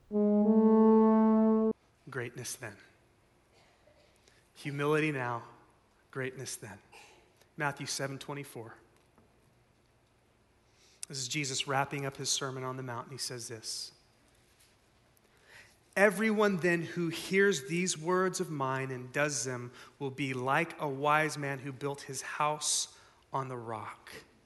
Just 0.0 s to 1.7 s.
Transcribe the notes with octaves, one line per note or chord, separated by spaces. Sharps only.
G#3
A3